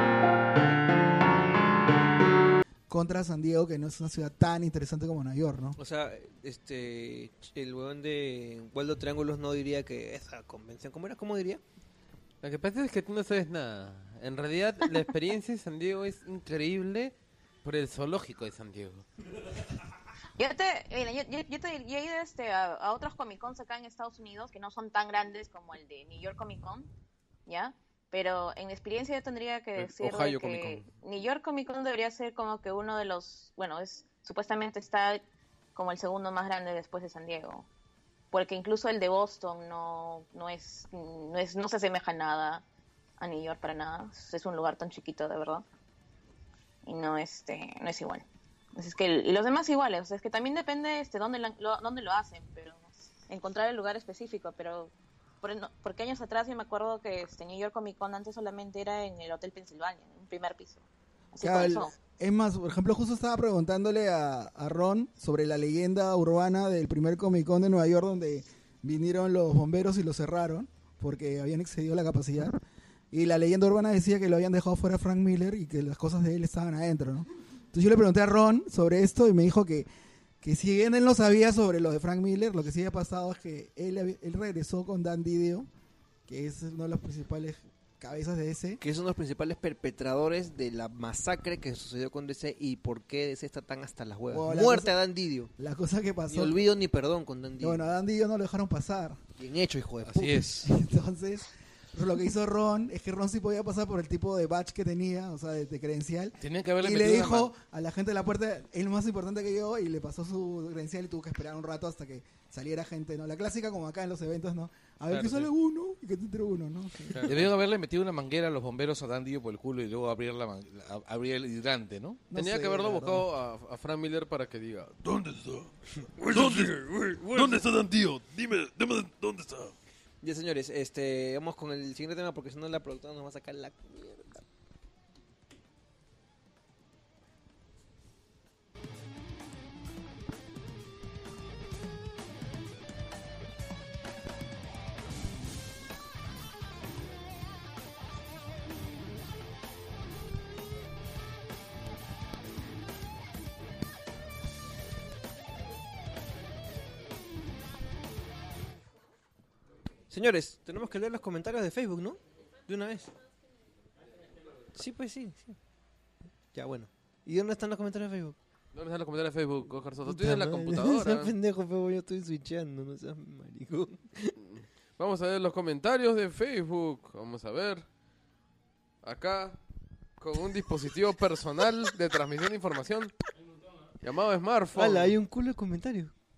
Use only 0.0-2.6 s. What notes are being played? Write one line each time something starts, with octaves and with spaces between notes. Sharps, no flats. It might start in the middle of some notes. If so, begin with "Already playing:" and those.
Already playing: A#2 G3 C4
F4
D3
F3
F#2
G#3
D3
F#3